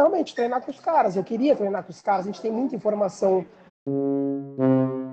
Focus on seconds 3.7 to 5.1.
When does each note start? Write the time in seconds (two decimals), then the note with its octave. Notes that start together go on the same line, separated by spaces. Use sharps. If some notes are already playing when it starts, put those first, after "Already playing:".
3.87 C#3
4.59 C3